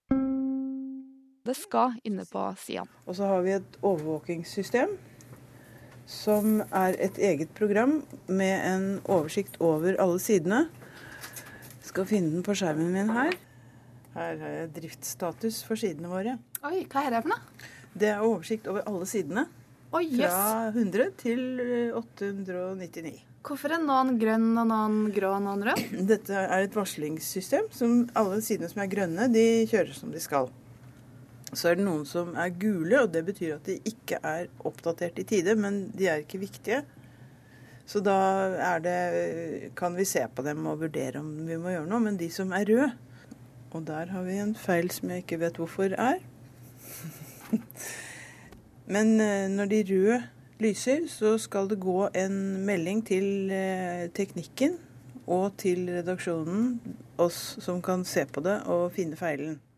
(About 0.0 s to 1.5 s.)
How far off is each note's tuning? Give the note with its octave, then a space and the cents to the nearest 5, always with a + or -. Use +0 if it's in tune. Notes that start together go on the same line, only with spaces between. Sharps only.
C4 +30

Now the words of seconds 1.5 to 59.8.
det skal inne på sidene. Og så har vi et overvåkingssystem som er et eget program med en oversikt over alle sidene. Jeg skal finne den på skjermen min her. Her har jeg driftsstatus for sidene våre. Oi, hva er det for noe? Det er oversikt over alle sidene. Oi, yes. Fra 100 til 899. Hvorfor er noen grønn og noen grå og noen rød? Dette er et varslingssystem. som Alle sidene som er grønne, de kjører som de skal. Så er det noen som er gule, og det betyr at de ikke er oppdatert i tide, men de er ikke viktige. Så da det, kan vi se på dem og vurdere om vi må gjøre noe. Men de som er røde, og der har vi en feil som jeg ikke vet hvorfor er. Men eh, når de røde lyser, så skal det gå en melding til eh, teknikken og til redaksjonen, oss som kan se på det og finne feilen.